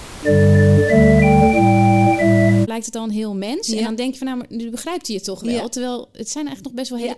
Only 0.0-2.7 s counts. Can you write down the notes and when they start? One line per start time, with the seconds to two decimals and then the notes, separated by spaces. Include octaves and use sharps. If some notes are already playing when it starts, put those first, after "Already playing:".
0.25 G2 D3 G3 D5
0.58 D5
0.89 D2 D3 G3 E5
1.22 G5
1.55 A2 G3 G5
2.19 A2 G3 E5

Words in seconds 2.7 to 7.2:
lijkt het al een heel mens. En Ja. dan denk je van, nou, maar nu begrijpt hij het toch wel. Ja. Terwijl het zijn echt nog best wel hele Ja.